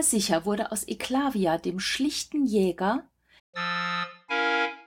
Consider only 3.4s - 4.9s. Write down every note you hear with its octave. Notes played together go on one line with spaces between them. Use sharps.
F3 D#6 E6 A6
C#4 E4 A#4 F5 G#5